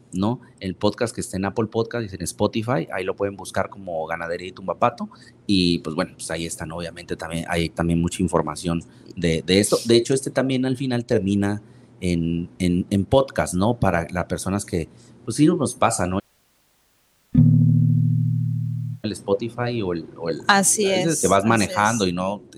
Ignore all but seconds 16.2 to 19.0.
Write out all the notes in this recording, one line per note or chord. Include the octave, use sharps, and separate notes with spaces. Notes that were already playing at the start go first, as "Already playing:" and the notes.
A#2 D#3 A#3 B3